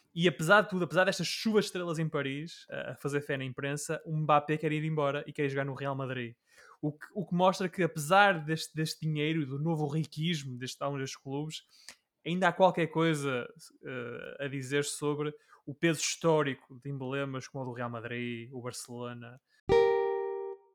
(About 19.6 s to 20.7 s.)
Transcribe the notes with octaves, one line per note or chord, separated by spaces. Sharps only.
G4 A#4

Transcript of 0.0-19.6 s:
E apesar de tudo, apesar destas chuvas estrelas em Paris, a fazer fé na imprensa, o Mbappé quer ir embora e quer jogar no Real Madrid. O que, o que mostra que apesar deste, deste dinheiro, do novo riquismo deste, destes clubes, ainda há qualquer coisa uh, a dizer sobre o peso histórico de emblemas como o do Real Madrid, o Barcelona,